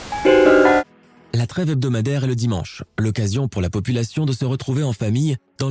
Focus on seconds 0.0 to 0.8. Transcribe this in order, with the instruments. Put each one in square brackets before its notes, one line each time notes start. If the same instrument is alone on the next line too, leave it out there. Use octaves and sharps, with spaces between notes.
[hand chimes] G#5
D#4 F#4 G4 B4 C5
D4 C5 D5 D#5 F6
F#5 A5 B5 A6 B6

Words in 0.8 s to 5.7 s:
La trêve hebdomadaire est le dimanche, l'occasion pour la population de se retrouver en famille dans